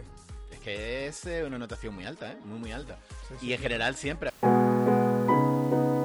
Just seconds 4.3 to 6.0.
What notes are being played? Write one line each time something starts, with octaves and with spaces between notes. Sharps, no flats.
B2 G#3 B3 G#5
B2 G#3 B3
C#3 B3 D#4 B5
C#3 B3 D#4